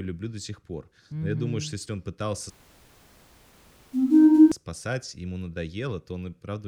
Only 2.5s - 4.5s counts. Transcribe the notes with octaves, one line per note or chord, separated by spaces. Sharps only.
C4
D#4
D#4